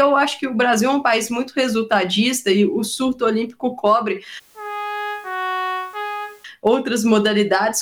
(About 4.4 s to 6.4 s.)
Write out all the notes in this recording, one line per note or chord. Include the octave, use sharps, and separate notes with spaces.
G#4
F#4
G#4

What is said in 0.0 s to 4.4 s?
eu acho que o Brasil é um país muito resultadista e o surto olímpico cobre